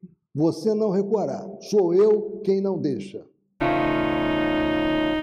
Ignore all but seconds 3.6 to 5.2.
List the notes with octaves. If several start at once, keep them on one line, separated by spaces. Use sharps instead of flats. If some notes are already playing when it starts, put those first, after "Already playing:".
Already playing: E2 C#3 F3 A3 C#4 D#4